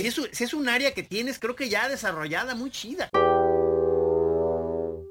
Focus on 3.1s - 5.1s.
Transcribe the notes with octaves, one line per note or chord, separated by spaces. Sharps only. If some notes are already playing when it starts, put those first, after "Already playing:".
E2 G4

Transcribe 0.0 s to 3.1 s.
sí es, un- sí es un área que tienes, creo que ya desarrollada, muy chida,